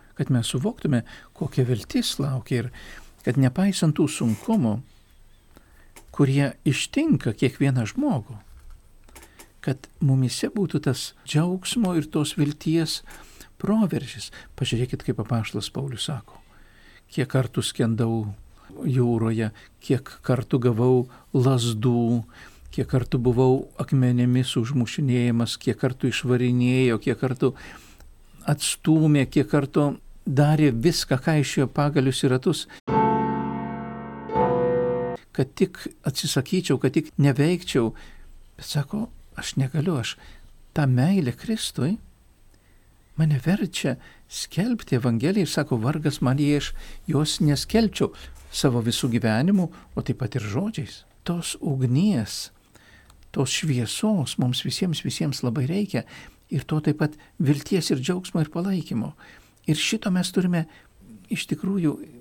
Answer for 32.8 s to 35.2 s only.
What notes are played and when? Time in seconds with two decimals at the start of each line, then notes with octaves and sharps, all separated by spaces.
32.88 C#2 C#3 F#3 A3 A4
34.29 A4
34.35 C#2 B2 F#3 B3 B4